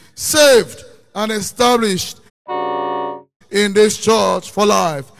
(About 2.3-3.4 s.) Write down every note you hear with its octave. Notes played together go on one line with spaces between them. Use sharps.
G2 C#3 F#4 D5 A#5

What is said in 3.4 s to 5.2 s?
in this church for life.